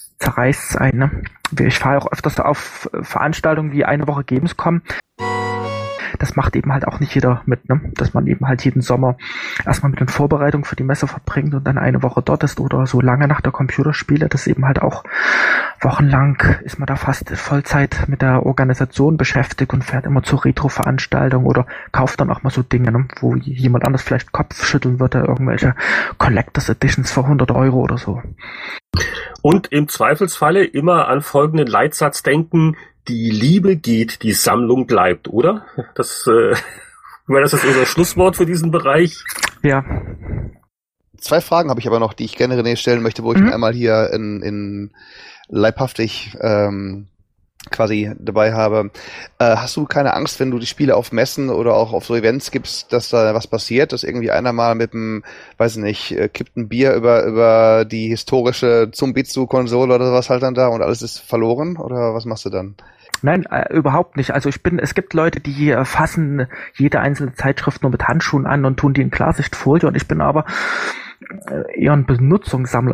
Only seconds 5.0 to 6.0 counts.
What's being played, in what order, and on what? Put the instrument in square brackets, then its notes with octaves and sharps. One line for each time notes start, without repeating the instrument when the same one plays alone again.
[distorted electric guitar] G#2 [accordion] B3 F#4 A#4 [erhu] B5
[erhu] C#5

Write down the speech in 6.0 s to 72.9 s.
Das macht eben halt auch nicht jeder mit, ne? dass man eben halt jeden Sommer erstmal mit den Vorbereitungen für die Messe verbringt und dann eine Woche dort ist oder so lange nach der Computerspiele. Das eben halt auch wochenlang ist man da fast Vollzeit mit der Organisation beschäftigt und fährt immer zu Retro-Veranstaltungen oder kauft dann auch mal so Dinge, ne? wo jemand anders vielleicht Kopf schütteln würde, irgendwelche Collectors Editions für 100 Euro oder so. Und im Zweifelsfalle immer an folgenden Leitsatz denken, die Liebe geht, die Sammlung bleibt, oder? Das, äh, das ist unser Schlusswort für diesen Bereich. Ja. zwei Fragen habe ich aber noch, die ich gerne René stellen möchte, wo ich mhm. einmal hier in, in leibhaftig ähm, quasi dabei habe. Äh, hast du keine Angst, wenn du die Spiele auf Messen oder auch auf so Events gibst, dass da was passiert, dass irgendwie einer mal mit einem, weiß nicht, äh, kippt ein Bier über über die historische Zumbitsu-Konsole oder was halt dann da und alles ist verloren? Oder was machst du dann? Nein, äh, überhaupt nicht. Also ich bin, es gibt Leute, die äh, fassen jede einzelne Zeitschrift nur mit Handschuhen an und tun die in Klarsichtfolie und ich bin aber äh, eher ein Benutzungssammler.